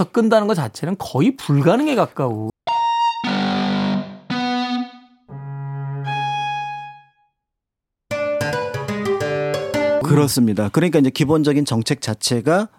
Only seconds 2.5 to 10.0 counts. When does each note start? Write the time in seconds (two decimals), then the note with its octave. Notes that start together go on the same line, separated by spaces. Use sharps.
2.68 A#5
3.24 G3 B3
4.31 B3
5.28 C#3
6.05 G#5
8.11 D4
8.41 D3
8.53 B4
8.74 C#3
8.88 G#3
9.05 G4
9.20 D3
9.54 C#5
9.74 D4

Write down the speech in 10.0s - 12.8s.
그렇습니다. 그러니까 이제 기본적인 정책 자체가